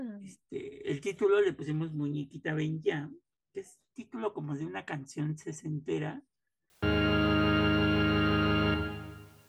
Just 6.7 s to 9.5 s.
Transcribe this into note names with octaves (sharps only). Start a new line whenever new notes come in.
D#2 G#2 F6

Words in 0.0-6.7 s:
Este, el título le pusimos Muñequita Ben que es título como de una canción sesentera,